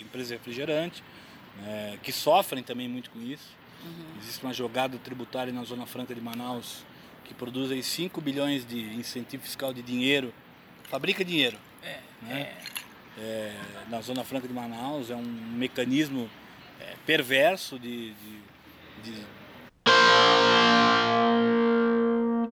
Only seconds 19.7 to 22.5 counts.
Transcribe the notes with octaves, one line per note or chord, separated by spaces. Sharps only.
A#3 C5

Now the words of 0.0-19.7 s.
empresas de refrigerante, é, que sofrem também muito com isso. Uhum. Existe uma jogada tributária na Zona Franca de Manaus que produz aí 5 bilhões de incentivo fiscal de dinheiro, fabrica dinheiro. É, né? é. É, na Zona Franca de Manaus é um mecanismo é, perverso de, de, de